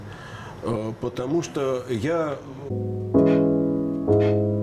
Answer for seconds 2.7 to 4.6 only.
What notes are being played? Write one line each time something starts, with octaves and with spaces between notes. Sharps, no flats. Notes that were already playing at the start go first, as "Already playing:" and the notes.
Already playing: G#2 F#3 B3
E3 G#3 C#4 E4
G#2 G#3 E4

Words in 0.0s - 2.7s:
Э, потому что я,